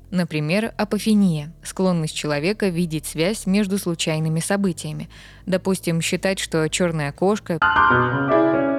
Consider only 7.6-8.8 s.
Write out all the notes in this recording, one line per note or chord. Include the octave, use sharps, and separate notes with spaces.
A5 C6 D#6 F6 F#6
A#5 C6 D6 F#6 G6
B2
C#3
E4 G#4 D5 E5 D6
C#4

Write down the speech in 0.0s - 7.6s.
Например, апофения– склонность человека видеть связь между случайными событиями. Допустим, считать, что черная кошка,